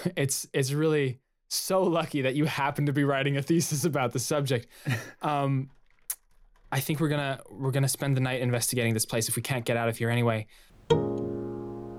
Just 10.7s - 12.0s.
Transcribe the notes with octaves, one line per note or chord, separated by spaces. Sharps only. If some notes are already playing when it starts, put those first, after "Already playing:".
A#2 G#3 C#4 A#4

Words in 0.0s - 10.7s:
It's it's really so lucky that you happen to be writing a thesis about the subject. Um, I think we're gonna we're gonna spend the night investigating this place if we can't get out of here anyway.